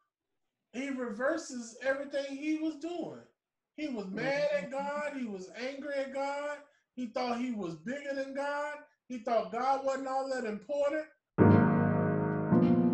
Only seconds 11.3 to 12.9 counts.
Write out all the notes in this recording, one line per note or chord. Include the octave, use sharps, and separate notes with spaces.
G#1 G#2 F#3 A#3
A#2 F3 B3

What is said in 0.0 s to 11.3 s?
He reverses everything he was doing. He was mad at God. He was angry at God. He thought he was bigger than God. He thought God wasn't all that important.